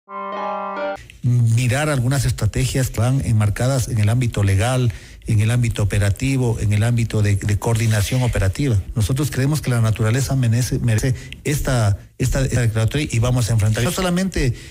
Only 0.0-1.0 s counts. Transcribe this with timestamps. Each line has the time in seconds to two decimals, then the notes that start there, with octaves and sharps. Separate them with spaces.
0.09 G3 C6
0.32 G3 D#5 G#5
0.76 D4 A#4 G5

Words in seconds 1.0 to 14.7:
mirar algunas estrategias que van enmarcadas en el ámbito legal, en el ámbito operativo, en el ámbito de, coordinación operativa. Nosotros creemos que la naturaleza merece, merece esta, esta, declaratoria y vamos a enfrentar no solamente